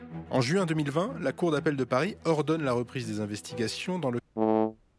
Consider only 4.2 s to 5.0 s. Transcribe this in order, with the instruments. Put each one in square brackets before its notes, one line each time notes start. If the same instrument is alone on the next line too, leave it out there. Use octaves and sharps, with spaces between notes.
[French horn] A2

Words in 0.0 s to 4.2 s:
En juin 2020, la Cour d'appel de Paris ordonne la reprise des investigations dans le